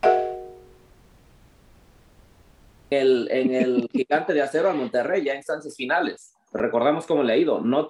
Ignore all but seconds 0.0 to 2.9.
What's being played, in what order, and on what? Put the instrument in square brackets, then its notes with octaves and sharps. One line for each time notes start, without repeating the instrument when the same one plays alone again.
[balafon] F#4 G#4 A#4 D#5 E5 F#5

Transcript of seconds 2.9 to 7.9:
el, en el gigante de acero a Monterrey, ya en instancias finales. Recordamos cómo le ha ido. No,